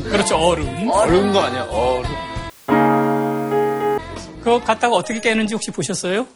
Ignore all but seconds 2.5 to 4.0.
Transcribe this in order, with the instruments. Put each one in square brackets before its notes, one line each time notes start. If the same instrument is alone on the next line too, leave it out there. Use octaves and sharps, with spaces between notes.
[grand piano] C#3 A#3 D#4 [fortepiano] G#4
[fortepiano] G#4
G#4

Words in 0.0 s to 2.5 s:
그렇죠, 얼음. 얼음도 아니야, 얼음.